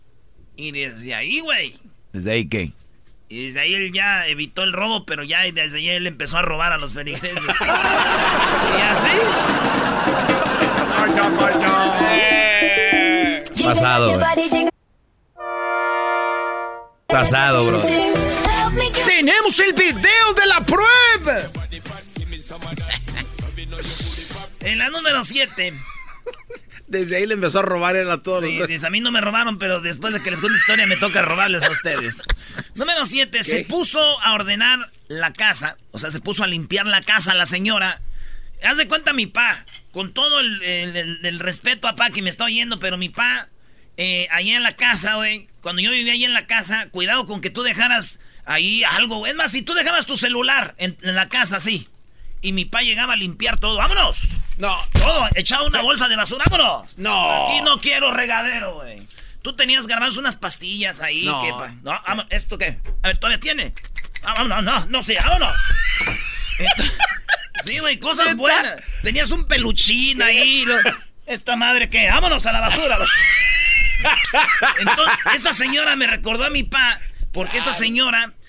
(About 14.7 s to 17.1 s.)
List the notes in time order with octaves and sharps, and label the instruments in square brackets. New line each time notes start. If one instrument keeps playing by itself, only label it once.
[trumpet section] F4 A#4 D5 D#5 F5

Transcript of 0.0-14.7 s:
Y desde ahí, güey. ¿Desde ahí qué? Y desde ahí él ya evitó el robo, pero ya desde ahí él empezó a robar a los feligreses. y así. Pasado, güey.